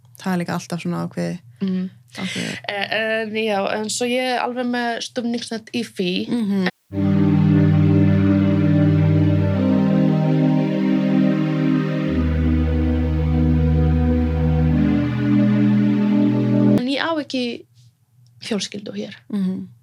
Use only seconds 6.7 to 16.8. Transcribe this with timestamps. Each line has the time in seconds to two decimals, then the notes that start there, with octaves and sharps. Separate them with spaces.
6.90 G2 D#3 G3 D4
9.48 D#3 G3 C4 D#4
12.05 D#2 D#3 B3
14.63 B2 G#3 D4